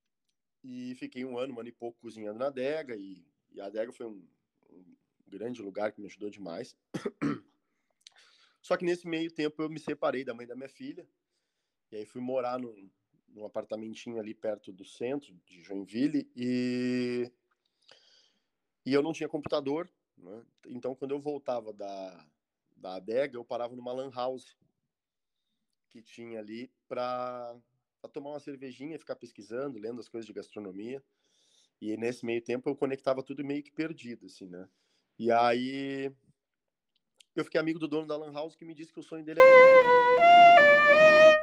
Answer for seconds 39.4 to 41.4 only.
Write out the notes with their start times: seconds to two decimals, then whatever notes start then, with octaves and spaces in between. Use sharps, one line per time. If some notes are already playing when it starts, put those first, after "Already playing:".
Already playing: C5
39.85 B4
40.20 F5
40.57 D5
40.93 D#5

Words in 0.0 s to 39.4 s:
E fiquei um ano, um ano e pouco cozinhando na adega e, e a adega foi um, um grande lugar que me ajudou demais. Só que nesse meio tempo eu me separei da mãe da minha filha e aí fui morar num, num apartamentinho ali perto do centro de Joinville e e eu não tinha computador, né? Então quando eu voltava da da adega, eu parava numa lan house que tinha ali para tomar uma cervejinha, ficar pesquisando, lendo as coisas de gastronomia. E nesse meio tempo eu conectava tudo meio que perdido, assim, né? E aí eu fiquei amigo do dono da lan house que me disse que o sonho dele